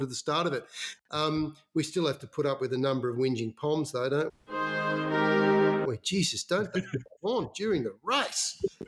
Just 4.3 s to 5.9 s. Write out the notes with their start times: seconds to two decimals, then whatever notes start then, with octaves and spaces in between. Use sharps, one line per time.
4.50 D#3 G#3 C4 G#4 C5
5.11 G4 A#4